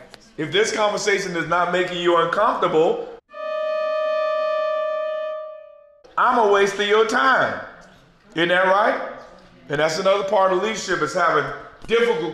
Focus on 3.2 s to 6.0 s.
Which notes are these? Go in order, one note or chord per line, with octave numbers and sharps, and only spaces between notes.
D5 D#5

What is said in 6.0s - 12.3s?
I'm a waste of your time. Isn't that right? And that's another part of leadership is having difficult